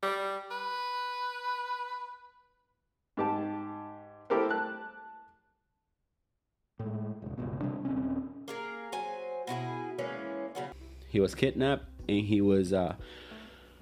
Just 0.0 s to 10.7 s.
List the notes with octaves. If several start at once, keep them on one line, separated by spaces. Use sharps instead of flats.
G3
B4
G#2 G4 A5
E4 G4 A4 A#4 C5
A5 F#6
A2 G#3
E1 C#2
G1 C#2 B2
C3 G3 D4
D#1 C4 C#4
A#3 G#4 A#4
F#3 C5 G#5
B2 E4 F4 G#4
E3 G#3 A#3 C#4
C#3 F#3 B3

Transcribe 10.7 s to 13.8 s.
He was kidnapped and he was uh,